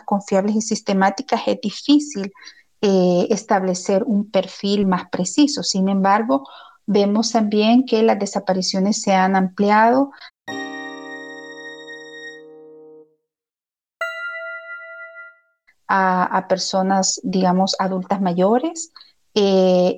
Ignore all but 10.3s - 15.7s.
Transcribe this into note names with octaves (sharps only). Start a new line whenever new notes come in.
D#3 C#4 G4 A#6
E5 F6 B6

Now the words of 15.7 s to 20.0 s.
a, personas, digamos, adultas mayores. Eh,